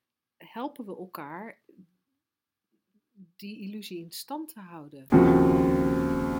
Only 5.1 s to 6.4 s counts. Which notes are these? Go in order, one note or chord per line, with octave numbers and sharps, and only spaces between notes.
D#2 C#3 F3 C4 F#4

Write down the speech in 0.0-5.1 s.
helpen we elkaar die illusie in stand te houden.